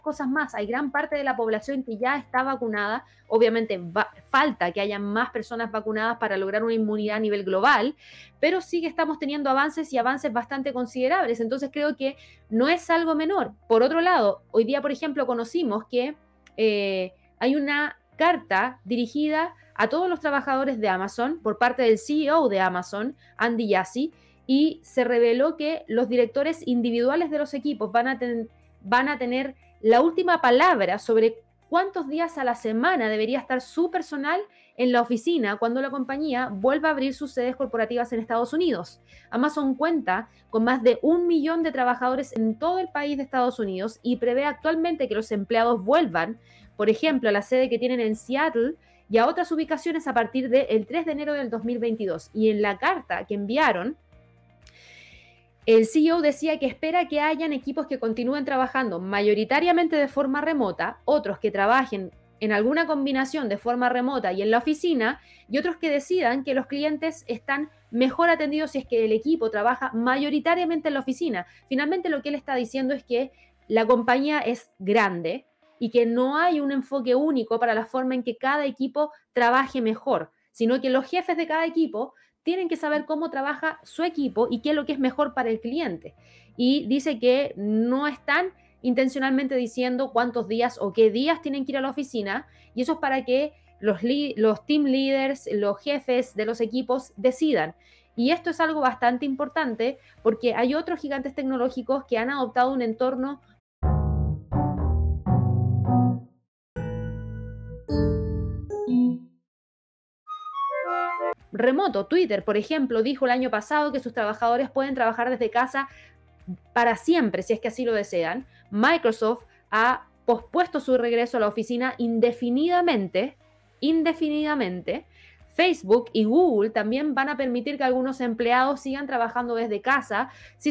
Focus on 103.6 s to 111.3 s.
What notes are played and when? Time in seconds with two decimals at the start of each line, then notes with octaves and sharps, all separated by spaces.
103.83 D2 G#2 D#3
104.52 G1 C3 F#3 D4
104.77 A#1 D#2
105.26 G2 B2 F3 F#3
105.85 A#2 F#3 B3
106.76 A1 A2 D#3 B4 F#6
107.88 B1 E2 G#2 D4 A4
108.70 G#4
108.87 F3 B3
110.26 D#6
110.50 C#6
110.69 C5 D5
110.84 F4 G5 E6
111.04 C6
111.17 F4 A4 B4 D5